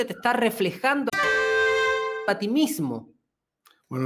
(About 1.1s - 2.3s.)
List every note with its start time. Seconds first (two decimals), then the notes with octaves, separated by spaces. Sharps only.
1.13 G4
1.18 D5
1.23 A4 C5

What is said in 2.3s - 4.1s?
a ti mismo. Bueno,